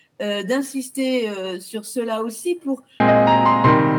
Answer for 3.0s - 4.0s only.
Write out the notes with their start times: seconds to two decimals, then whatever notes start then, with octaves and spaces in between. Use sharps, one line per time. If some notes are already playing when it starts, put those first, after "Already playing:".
Already playing: A#2 G#3 C4 G#5
3.08 D#5
3.27 A#5
3.46 C6
3.64 C3 D#3 G3 C6